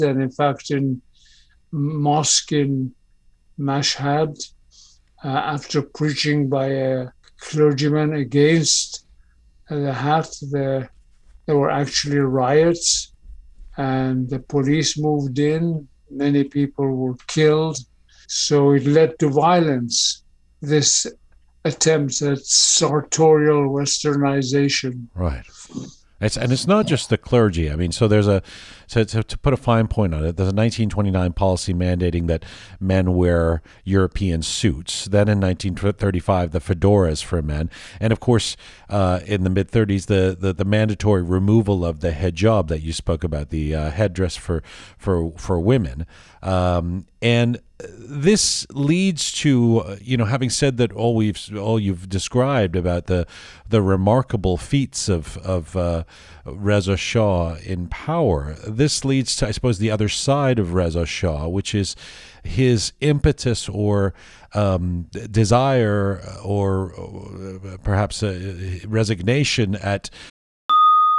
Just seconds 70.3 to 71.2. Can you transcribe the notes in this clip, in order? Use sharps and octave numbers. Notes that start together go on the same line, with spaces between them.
D#6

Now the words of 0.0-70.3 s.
And in fact, in mosque in Mashhad, uh, after preaching by a clergymen against uh, the hat. The, there were actually riots, and the police moved in. Many people were killed. So it led to violence, this attempt at sartorial westernization. Right. It's, and it's not just the clergy. I mean, so there's a so to, to, put a fine point on it. There's a 1929 policy mandating that men wear European suits. Then in 1935, the fedoras for men, and of course, uh, in the mid 30s, the, the, the mandatory removal of the hijab that you spoke about, the uh, headdress for for for women. Um, and this leads to uh, you know having said that all we've all you've described about the the remarkable feats of of uh, Reza Shah in power this leads to I suppose the other side of Reza Shah which is his impetus or um, desire or, or perhaps a resignation at